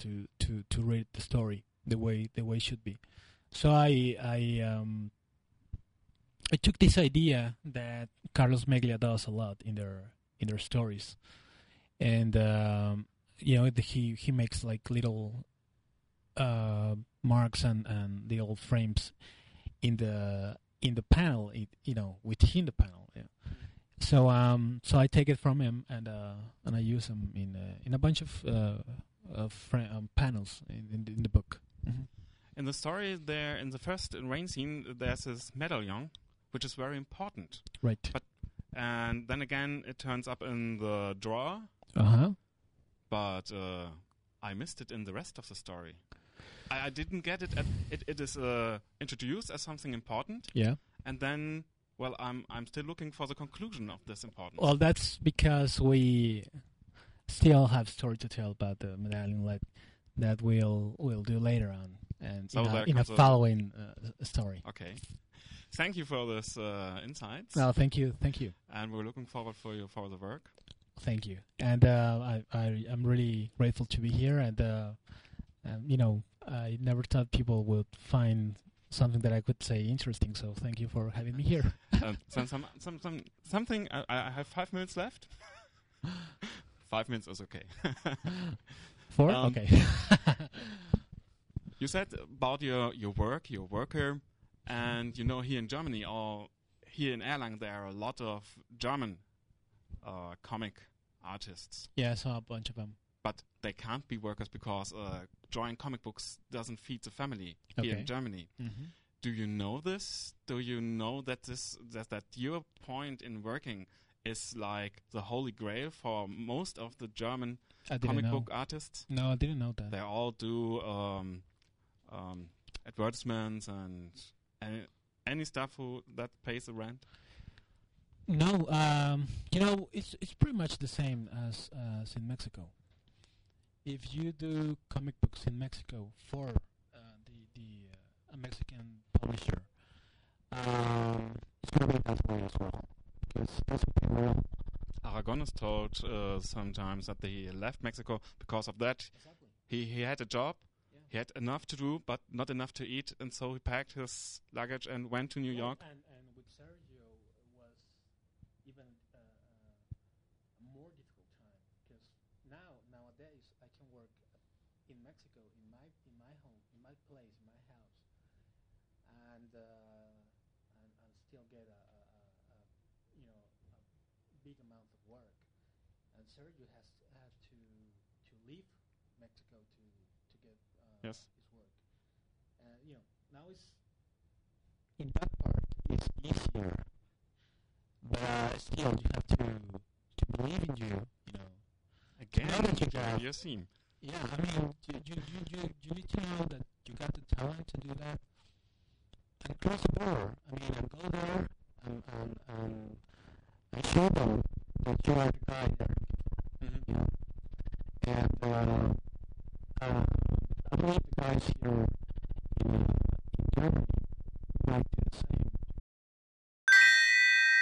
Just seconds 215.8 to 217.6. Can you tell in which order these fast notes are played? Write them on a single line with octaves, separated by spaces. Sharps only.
G6 B6 A#6 D#7